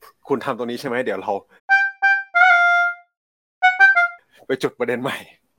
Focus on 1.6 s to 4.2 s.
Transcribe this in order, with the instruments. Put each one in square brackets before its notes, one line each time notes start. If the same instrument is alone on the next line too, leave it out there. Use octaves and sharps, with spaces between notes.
[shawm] G5
G5
F5
F#5
F5
F#5
G5
F5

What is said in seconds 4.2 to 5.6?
ไปจุดประเด็นใหม่